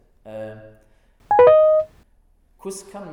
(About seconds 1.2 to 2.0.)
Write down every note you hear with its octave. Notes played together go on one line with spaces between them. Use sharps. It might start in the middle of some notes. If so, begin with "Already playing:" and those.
G#5
B4
D#5